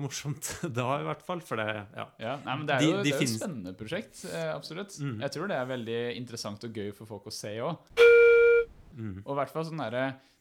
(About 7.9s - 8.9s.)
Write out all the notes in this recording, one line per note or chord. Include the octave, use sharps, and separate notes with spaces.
A#4